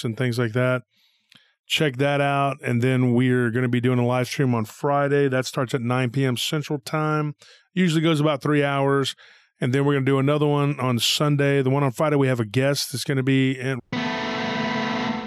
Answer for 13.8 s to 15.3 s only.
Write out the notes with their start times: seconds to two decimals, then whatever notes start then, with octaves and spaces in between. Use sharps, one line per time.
13.93 A3 B3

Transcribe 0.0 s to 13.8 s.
and things like that. Check that out. And then we're going to be doing a live stream on Friday. That starts at 9 p.m. Central Time. Usually goes about three hours. And then we're going to do another one on Sunday. The one on Friday, we have a guest that's going to be Aunt